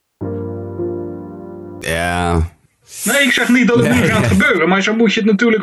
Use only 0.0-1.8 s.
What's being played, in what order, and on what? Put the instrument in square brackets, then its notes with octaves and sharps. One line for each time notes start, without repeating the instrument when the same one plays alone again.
[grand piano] G2 F3 A#3 F4
F3 A#3 F4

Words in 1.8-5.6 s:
Ja. Nee, ik zeg niet dat het niet gaat gebeuren, maar zo moet je het natuurlijk